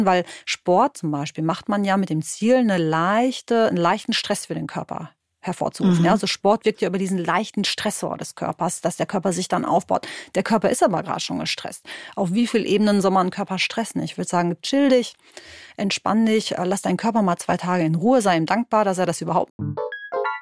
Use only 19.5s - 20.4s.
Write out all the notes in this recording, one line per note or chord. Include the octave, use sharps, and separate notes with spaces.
G#2 D3
A4 B4 C#5 D5
G#6
G#4 A#4 C5 F5
A5 B5 C#6 F6 B6